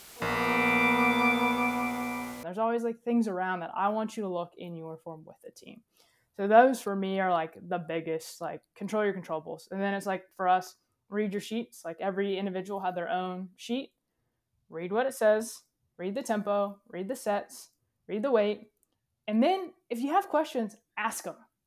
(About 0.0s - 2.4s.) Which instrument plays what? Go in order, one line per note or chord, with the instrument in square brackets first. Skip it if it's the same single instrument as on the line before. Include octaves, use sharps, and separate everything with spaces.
[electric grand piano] A#1 [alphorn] A#3 [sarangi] B3 [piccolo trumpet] D6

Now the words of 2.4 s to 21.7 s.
There's always like things around that I want you to look in uniform with the team. So those for me are like the biggest, like control your controllables. And then it's like for us, read your sheets. Like every individual had their own sheet. Read what it says, read the tempo, read the sets, read the weight. And then if you have questions, ask them,